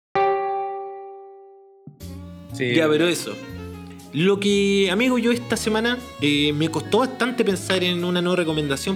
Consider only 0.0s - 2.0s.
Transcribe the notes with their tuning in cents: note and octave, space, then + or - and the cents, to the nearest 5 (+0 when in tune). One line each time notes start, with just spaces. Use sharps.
G4 +0 C#5 +0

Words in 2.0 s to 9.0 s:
Sí. Ya, pero eso. Lo que, amigo, yo esta semana eh, me costó bastante pensar en una nueva recomendación